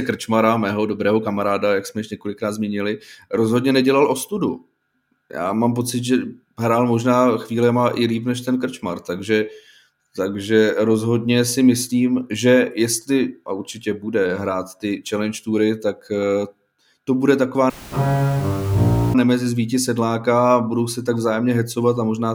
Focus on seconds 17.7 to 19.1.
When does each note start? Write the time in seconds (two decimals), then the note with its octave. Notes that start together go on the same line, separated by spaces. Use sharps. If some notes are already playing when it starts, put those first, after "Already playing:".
17.92 C#3
18.40 G2
18.74 A#1